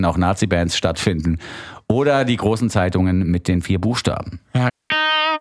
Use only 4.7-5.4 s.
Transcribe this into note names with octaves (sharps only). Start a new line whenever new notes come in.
D#4